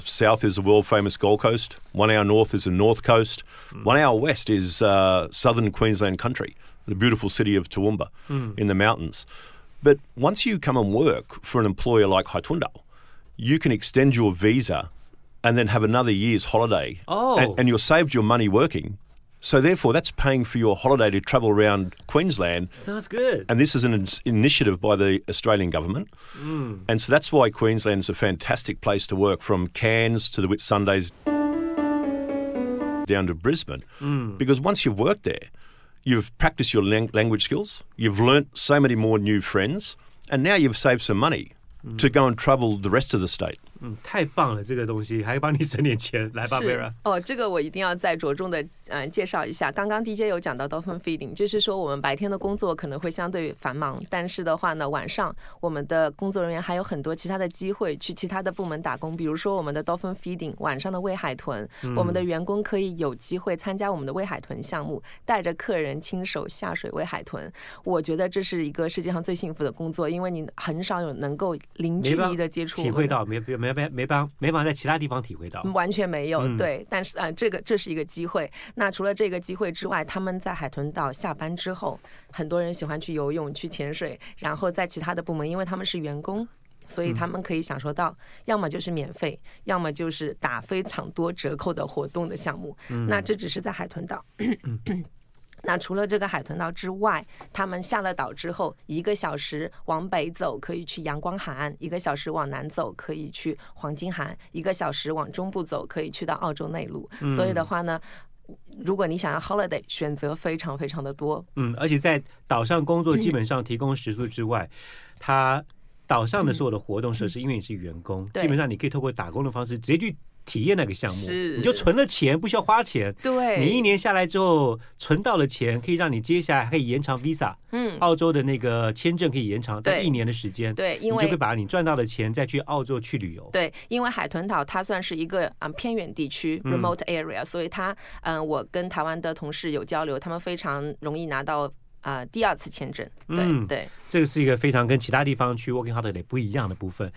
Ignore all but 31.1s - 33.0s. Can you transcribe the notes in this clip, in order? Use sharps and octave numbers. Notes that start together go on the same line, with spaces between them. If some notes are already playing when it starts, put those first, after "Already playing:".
D4
E4
D4
C#4
C#4
B3
D4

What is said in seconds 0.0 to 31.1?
south is the world famous Gold Coast. One hour north is the North Coast. One hour west is uh, southern Queensland country, the beautiful city of Toowoomba in the mountains. But once you come and work for an employer like Haitundal, you can extend your visa and then have another year's holiday. Oh. And, and you're saved your money working. So therefore, that's paying for your holiday to travel around Queensland Sounds good. and this is an ins- initiative by the Australian government. Mm. And so that's why Queensland's a fantastic place to work from Cairns to the Whitsundays